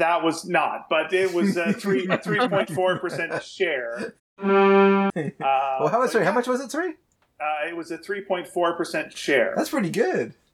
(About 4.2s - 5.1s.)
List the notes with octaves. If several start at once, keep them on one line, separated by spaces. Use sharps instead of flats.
G3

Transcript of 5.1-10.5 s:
Uh, well, how much? Sorry, how much was it? Sorry, Uh, it was a three point four percent share. that's pretty good.